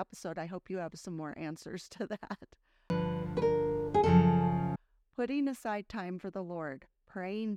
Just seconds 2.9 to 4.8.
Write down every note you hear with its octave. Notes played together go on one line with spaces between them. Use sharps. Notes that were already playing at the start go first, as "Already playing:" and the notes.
Already playing: G2 D3 F3 B4
B4
A#4
G#4
F#2 C#3 F3 A4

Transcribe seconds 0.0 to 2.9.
episode, I hope you have some more answers to that.